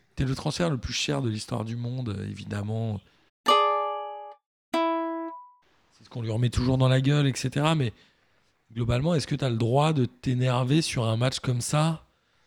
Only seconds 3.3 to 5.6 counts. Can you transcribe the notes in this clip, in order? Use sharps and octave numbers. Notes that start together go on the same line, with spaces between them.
G#4 D5 A5
E4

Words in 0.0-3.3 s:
T'es le transfert le plus cher de l'histoire du monde, évidemment.